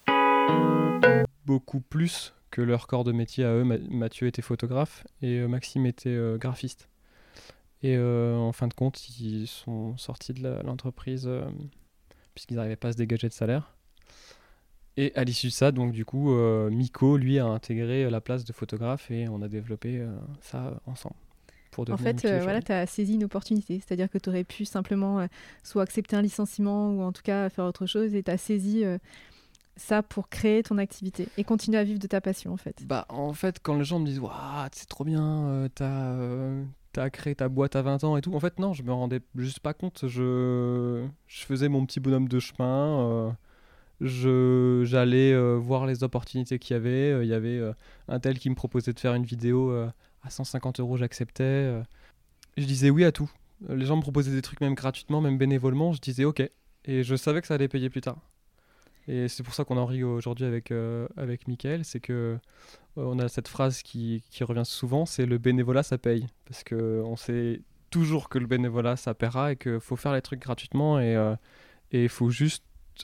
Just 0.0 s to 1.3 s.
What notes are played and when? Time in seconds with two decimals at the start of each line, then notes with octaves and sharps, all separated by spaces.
0.08 C#4 G#4 B4
0.49 D#3 F3 B3
1.03 C3 A#3 A4 B4 G#5